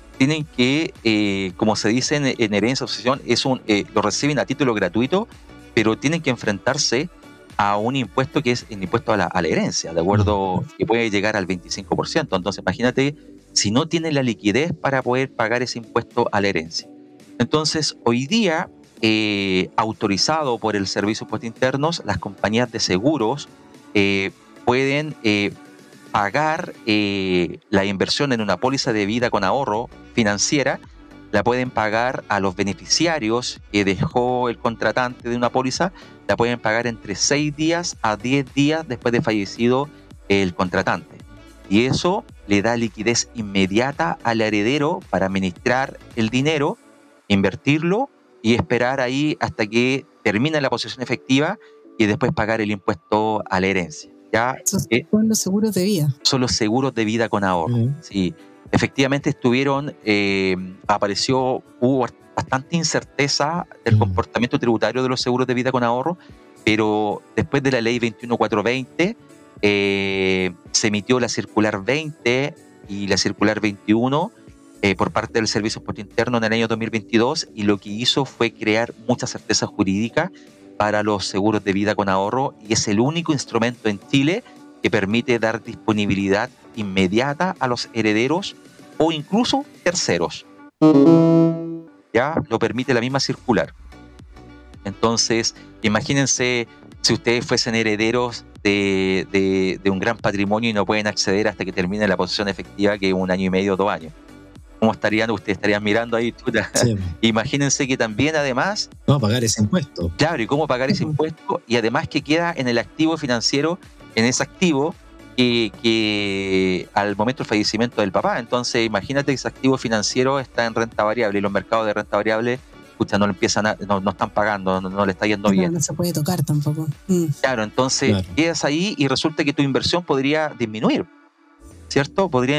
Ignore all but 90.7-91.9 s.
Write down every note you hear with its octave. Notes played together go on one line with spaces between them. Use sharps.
D#3
C#3
E3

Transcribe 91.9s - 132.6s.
Ya lo permite la misma circular. Entonces, imagínense si ustedes fuesen herederos de, un gran patrimonio y no pueden acceder hasta que termine la posesión efectiva, que es un año y medio o dos años. ¿Cómo estarían? Ustedes estarían mirando ahí, Imagínense que también, además. ¿Cómo pagar ese impuesto? Claro, y cómo pagar ese impuesto. Y además que queda en el activo financiero, en ese activo, que, que, al momento del fallecimiento del papá. Entonces, imagínate que ese activo financiero está en renta variable y los mercados de renta variable escucha, no, empiezan no, no, están pagando, no, le está yendo bien. No se puede tocar tampoco. Mm. Claro, entonces quedas ahí y resulta que tu inversión podría disminuir, ¿cierto? Podría